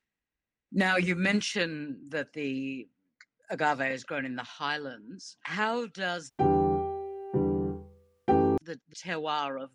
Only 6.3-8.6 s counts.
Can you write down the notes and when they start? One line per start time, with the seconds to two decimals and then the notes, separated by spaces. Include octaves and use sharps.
6.39 E2 D3 G3 G4 G5
7.33 E2 D3 G3
8.28 F#2 E3 A3 G4 G5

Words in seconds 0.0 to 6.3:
Now you mentioned that the agave is grown in the highlands. How does